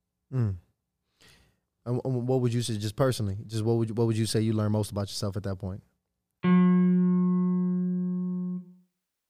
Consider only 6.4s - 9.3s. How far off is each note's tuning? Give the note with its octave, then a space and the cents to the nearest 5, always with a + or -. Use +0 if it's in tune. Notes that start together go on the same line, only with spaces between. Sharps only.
F#3 -45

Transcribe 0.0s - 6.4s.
mm. and, and what would you say just personally just what would you, what would you say you learned most about yourself at that point